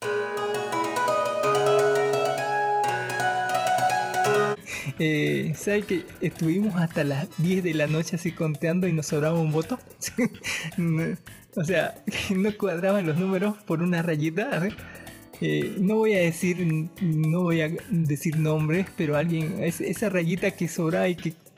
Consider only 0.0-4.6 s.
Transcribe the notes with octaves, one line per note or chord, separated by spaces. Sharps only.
A#2 G#3 B4
G#4
F#4
E4
D#4
B4
D#5
D#5
C#3 G#3 D#5
F#5
E5
F#5
A#4
E5
F#5
G#5
B2 F#3
G#5
F#5
D#5
E5
F#5
F#5
G#5
F#5
C#3 G#3 E5
D#5